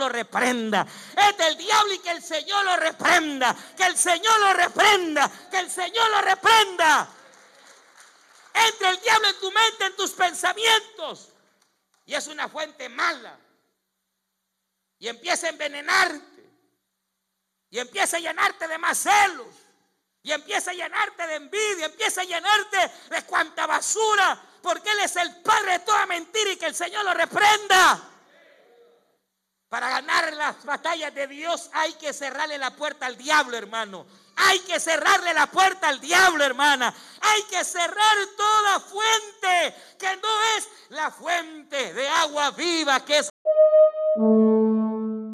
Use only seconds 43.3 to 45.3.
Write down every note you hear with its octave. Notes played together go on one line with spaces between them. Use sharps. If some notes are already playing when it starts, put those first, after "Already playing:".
D#5
A3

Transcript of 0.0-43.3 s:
lo reprenda. Es del diablo y que el Señor lo reprenda. Que el Señor lo reprenda. Que el Señor lo reprenda. Entra el diablo en tu mente, en tus pensamientos. Y es una fuente mala. Y empieza a envenenarte. Y empieza a llenarte de más celos. Y empieza a llenarte de envidia. Empieza a llenarte de cuanta basura porque Él es el Padre de toda mentira y que el Señor lo reprenda. Para ganar las batallas de Dios hay que cerrarle la puerta al diablo, hermano. Hay que cerrarle la puerta al diablo, hermana. Hay que cerrar toda fuente que no es la fuente de agua viva que es